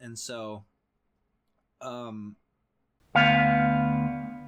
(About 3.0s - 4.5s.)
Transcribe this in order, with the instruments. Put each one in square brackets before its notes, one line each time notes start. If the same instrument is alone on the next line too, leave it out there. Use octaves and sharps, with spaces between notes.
[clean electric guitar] D2 B3 F5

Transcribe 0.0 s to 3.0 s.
And so um